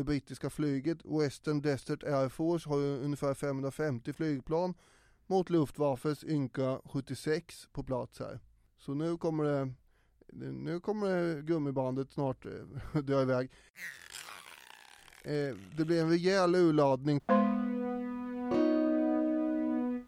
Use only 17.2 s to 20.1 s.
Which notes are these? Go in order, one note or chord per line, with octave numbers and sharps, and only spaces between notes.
G#3 B3 C5 C6
D#4 F4 C#5